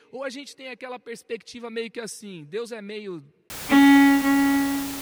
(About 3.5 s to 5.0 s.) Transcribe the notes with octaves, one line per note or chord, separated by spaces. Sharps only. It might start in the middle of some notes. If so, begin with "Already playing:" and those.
C#4
C#4